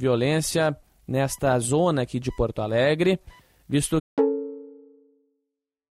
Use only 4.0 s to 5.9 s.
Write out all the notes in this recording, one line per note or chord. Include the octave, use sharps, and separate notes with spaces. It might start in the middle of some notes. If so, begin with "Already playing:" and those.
C#4 A4 A#4